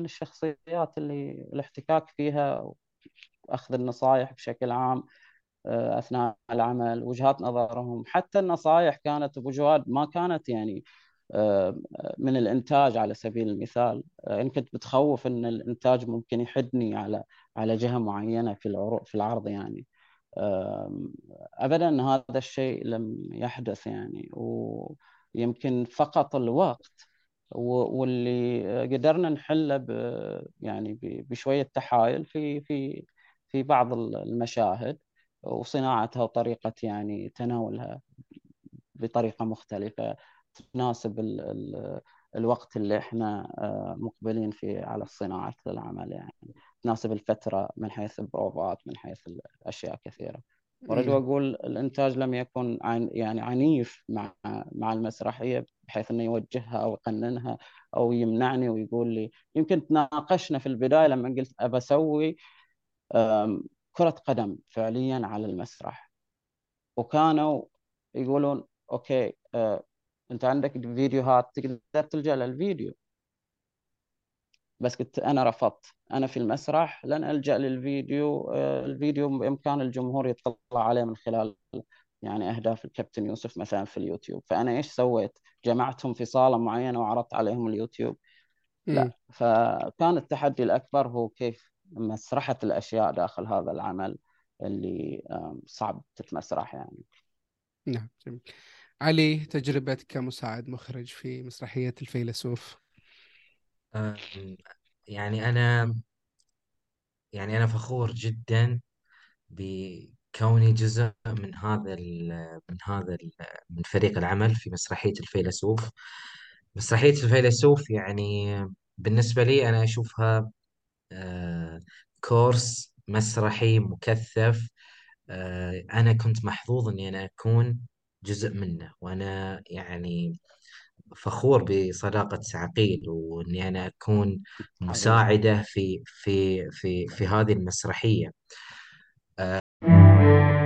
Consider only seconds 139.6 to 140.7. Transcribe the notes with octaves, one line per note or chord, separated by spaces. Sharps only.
G2 E3
D3